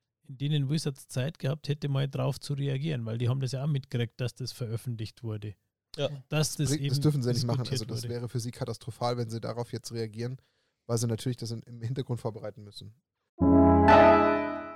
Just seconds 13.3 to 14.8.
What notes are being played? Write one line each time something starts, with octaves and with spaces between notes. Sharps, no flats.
F2 F3 G#3 C#4 E4
D4 D#5 E5 A5 F#6 D7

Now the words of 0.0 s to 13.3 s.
in denen Wizards Zeit gehabt hätte, mal drauf zu reagieren, weil die haben das ja auch mitgekriegt, dass das veröffentlicht wurde. Ja. Dass das, Bringt- eben das dürfen sie nicht machen. Also das wurde. wäre für sie katastrophal, wenn sie darauf jetzt reagieren, weil sie natürlich das im Hintergrund vorbereiten müssen.